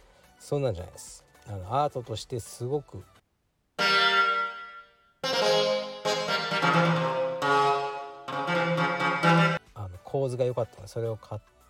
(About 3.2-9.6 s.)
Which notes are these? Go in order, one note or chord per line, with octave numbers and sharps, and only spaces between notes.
G3 A#3
C4
A#3
G#3 C4
G#3 C4
G3 A#3
G3 A#3
C#3 F3
C3 E3
A#2
C3
C#3
C3
C#3
F3
C3 E3
C#3 F3
C#3 F3
E3 G3
G3